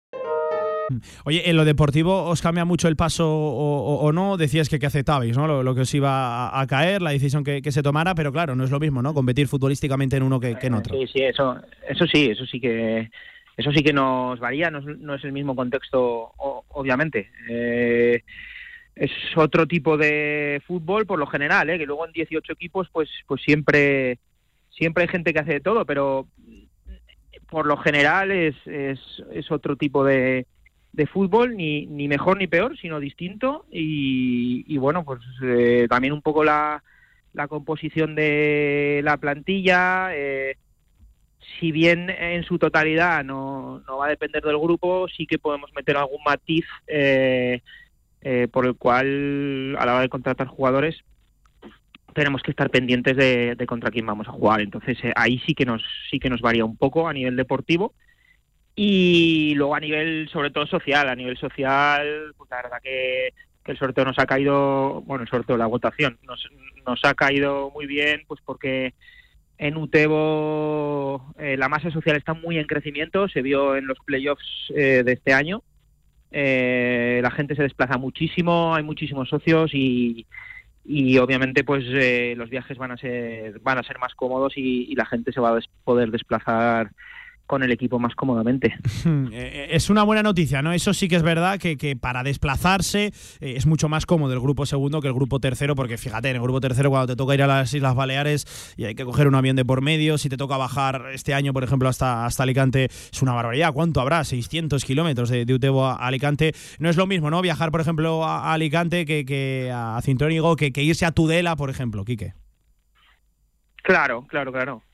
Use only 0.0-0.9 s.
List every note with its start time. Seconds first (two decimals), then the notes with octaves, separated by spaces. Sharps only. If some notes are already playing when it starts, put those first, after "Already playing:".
0.13 C5
0.24 A#4 D#5
0.51 A4